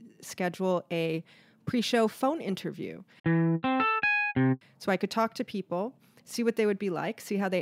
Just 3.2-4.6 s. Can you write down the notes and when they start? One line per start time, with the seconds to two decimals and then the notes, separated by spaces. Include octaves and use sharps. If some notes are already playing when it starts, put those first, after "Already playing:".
3.26 E3
3.64 C4
3.80 A4
4.03 G#5
4.36 C3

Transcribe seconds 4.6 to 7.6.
so I could talk to people, see what they would be like, see how they